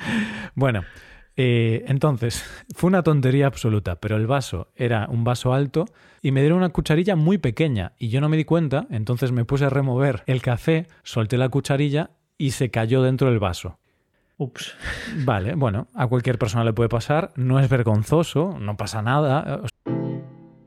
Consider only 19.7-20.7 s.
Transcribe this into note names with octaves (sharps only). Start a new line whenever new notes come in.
C3 E3 A3